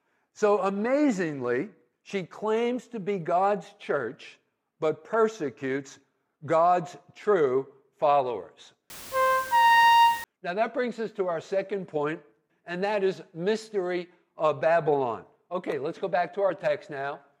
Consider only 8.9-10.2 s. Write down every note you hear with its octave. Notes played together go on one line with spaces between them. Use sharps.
C5
A#5